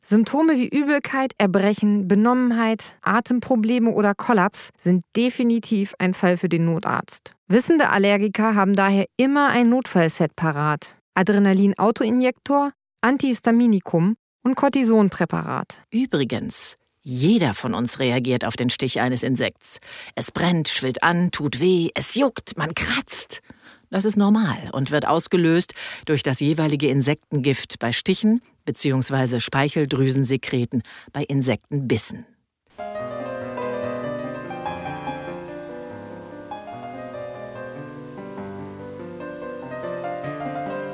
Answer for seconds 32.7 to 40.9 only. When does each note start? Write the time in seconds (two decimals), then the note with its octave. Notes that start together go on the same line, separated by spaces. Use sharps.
32.78 G#3 F5
32.95 B2 D#5
33.10 D5
33.20 C4
33.26 C5
33.41 B2
33.57 B4
33.61 G#3 C5
33.73 D5
33.83 B2 D#5
34.03 D3 D5
34.18 D#5
34.24 C4
34.35 C5
34.44 F3
34.50 G5
34.66 F2 G#5
34.85 D3 G5
35.07 C4 G#5
35.27 F3
35.48 D4
35.69 B3
35.90 G#2
36.10 F3
36.31 D4
36.51 G#3 G#5
36.67 F5
36.72 B2
36.83 F5
36.94 C4 D#5
37.13 B2 D5
37.34 G#3 D5
37.55 B2 C5
37.75 D3
37.97 B3
38.17 G3
38.38 G2
38.58 D3
38.80 B3
38.99 F3
39.20 D4 C5
39.41 B3 C5
39.62 C3
39.71 D#5
39.83 F3 D5
40.04 D4 F5
40.24 D3 D#5
40.40 C4 F5
40.55 F5
40.66 G3 C5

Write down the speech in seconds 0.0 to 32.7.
Symptome wie Übelkeit, Erbrechen, Benommenheit, Atemprobleme oder Kollaps sind definitiv ein Fall für den Notarzt. Wissende Allergiker haben daher immer ein Notfallset parat. Adrenalin-Autoinjektor, Antihistaminikum und Cortisonpräparat. Übrigens, jeder von uns reagiert auf den Stich eines Insekts. Es brennt, schwillt an, tut weh, es juckt, man kratzt. Das ist normal und wird ausgelöst durch das jeweilige Insektengift bei Stichen bzw. Speicheldrüsensekreten bei Insektenbissen.